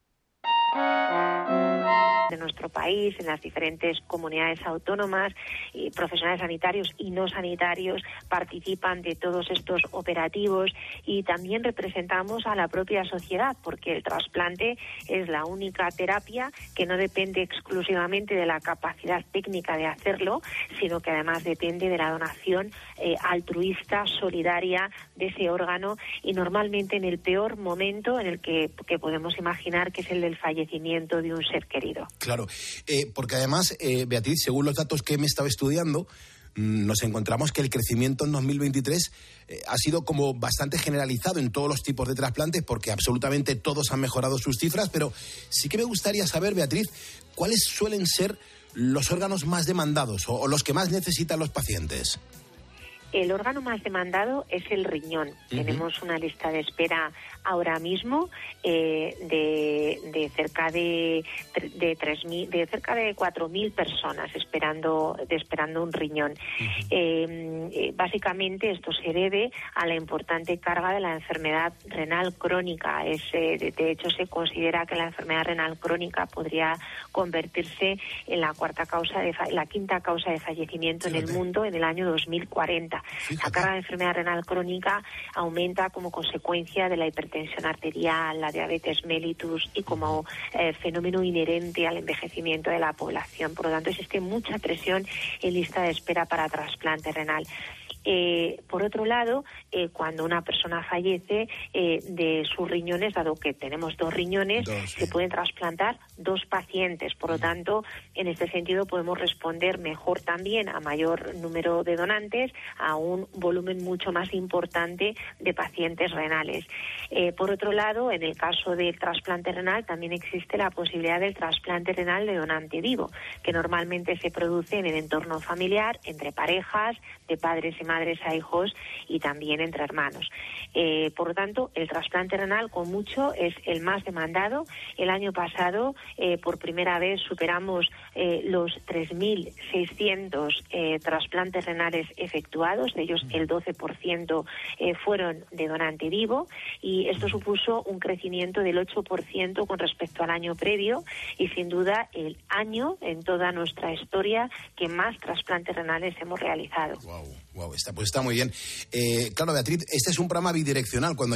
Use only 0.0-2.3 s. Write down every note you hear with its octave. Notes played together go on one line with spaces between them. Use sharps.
A#5
C#4 D#5 F#5
F3
F#3 C4 E5
A#5 C6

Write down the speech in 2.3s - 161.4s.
de nuestro país, en las diferentes comunidades autónomas, y profesionales sanitarios y no sanitarios participan de todos estos operativos y también representamos a la propia sociedad porque el trasplante es la única terapia que no depende exclusivamente de la capacidad técnica de hacerlo, sino que además depende de la donación eh, altruista, solidaria de ese órgano y normalmente en el peor momento en el que, que podemos imaginar que es el del fallecimiento de un ser querido. Claro, eh, porque además, eh, Beatriz, según los datos que me estaba estudiando, nos encontramos que el crecimiento en 2023 eh, ha sido como bastante generalizado en todos los tipos de trasplantes porque absolutamente todos han mejorado sus cifras, pero sí que me gustaría saber, Beatriz, cuáles suelen ser los órganos más demandados o, o los que más necesitan los pacientes. El órgano más demandado es el riñón. Tenemos una lista de espera ahora mismo eh, de, de cerca de, de, 3.000 de cerca de 4.000 personas esperando, de esperando un riñón. Eh, eh, básicamente esto se debe a la importante carga de la enfermedad renal crónica. Es, eh, de, de hecho, se considera que la enfermedad renal crónica podría convertirse en la cuarta causa de fa- la quinta causa de fallecimiento en el mundo en el año 2040. La carga de enfermedad renal crónica aumenta como consecuencia de la hipertensión arterial, la diabetes mellitus y como eh, fenómeno inherente al envejecimiento de la población. Por lo tanto, existe mucha presión en lista de espera para trasplante renal. Eh, por otro lado, eh, cuando una persona fallece eh, de sus riñones, dado que tenemos dos riñones, se pueden trasplantar dos pacientes. Por lo tanto, en este sentido podemos responder mejor también a mayor número de donantes, a un volumen mucho más importante de pacientes renales. por otro lado, en el caso del trasplante renal también existe la posibilidad del trasplante renal de donante vivo, que normalmente se produce en el entorno familiar, entre parejas, de padres y madres a hijos y también entre hermanos. Eh, por lo tanto, el trasplante renal con mucho es el más demandado. El año pasado, eh, por primera vez, superamos eh, los 3.600 trasplantes renales efectuados, de ellos el 12% fueron de donante vivo y esto supuso un crecimiento del 8% con respecto al año previo y sin duda el año en toda nuestra historia que más trasplantes renales hemos realizado. Está, pues está muy bien. Eh, claro, Beatriz, este es un programa bidireccional. Cuando